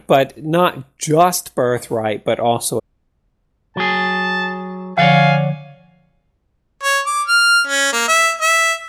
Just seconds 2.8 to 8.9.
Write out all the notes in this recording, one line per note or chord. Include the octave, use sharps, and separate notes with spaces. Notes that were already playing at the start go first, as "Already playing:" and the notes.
F#3 G#4 A5
D3 F3 C#5 D5 F5 F#5 G#5
C#5
D6
F6
C#4
A#3
E5
E5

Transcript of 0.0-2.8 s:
but not just birthright, but also